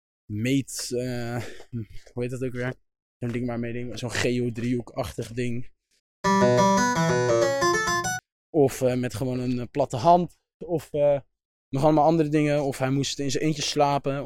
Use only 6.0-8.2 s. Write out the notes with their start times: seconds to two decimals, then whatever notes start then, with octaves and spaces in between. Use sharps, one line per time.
6.25 G3
6.41 B2
6.58 G3
6.77 B3
6.96 E3
7.09 B2
7.29 A#2
7.42 C#4
7.62 F4
7.73 A4
7.87 F4
8.04 F#5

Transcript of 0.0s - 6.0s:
meet, uh, hoe heet dat ook weer? Zo'n ding waarmee, zo'n geodriehoekachtig ding.